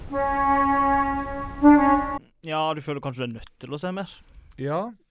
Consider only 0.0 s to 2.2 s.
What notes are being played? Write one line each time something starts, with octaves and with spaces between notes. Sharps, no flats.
C#4
D4
C#4